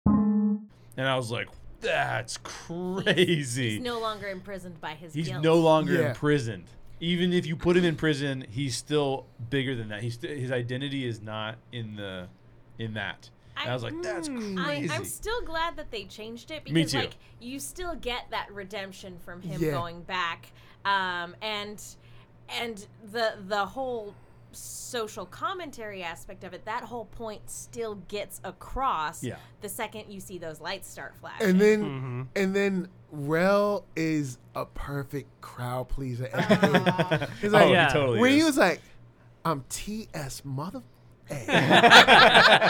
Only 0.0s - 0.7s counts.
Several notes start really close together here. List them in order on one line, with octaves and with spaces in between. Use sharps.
G#3 C#4 C4 A3